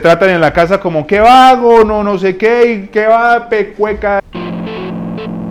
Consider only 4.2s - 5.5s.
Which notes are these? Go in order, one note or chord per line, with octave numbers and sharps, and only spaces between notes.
A2 F3 F4
A4
F#4
A4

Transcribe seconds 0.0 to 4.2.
tratan en la casa como qué vago, no no sé qué y qué va, pecueca,